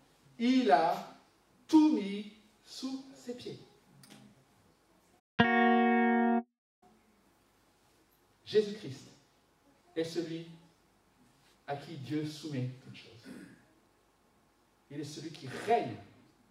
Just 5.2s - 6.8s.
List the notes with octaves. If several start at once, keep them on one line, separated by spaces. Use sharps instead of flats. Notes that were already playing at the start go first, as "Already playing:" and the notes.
A#3 F#4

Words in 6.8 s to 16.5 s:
Jésus-Christ est celui à qui Dieu soumet toutes choses. Il est celui qui règne